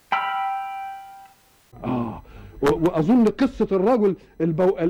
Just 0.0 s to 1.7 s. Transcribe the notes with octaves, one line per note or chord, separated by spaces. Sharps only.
G5 B5 E6 F6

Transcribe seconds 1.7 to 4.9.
آه. وأظن قصة الرجل البو...